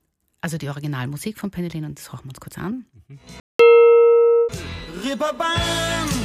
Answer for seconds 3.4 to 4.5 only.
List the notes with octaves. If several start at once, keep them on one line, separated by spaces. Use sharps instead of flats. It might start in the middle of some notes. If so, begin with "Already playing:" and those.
A#4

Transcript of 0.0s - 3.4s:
also die Originalmusik von Penny Lane und das hören wir uns kurz an.